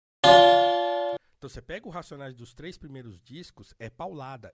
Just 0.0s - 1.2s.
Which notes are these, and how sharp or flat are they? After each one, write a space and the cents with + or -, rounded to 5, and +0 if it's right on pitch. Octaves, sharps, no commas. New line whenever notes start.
D4 -35 F4 +0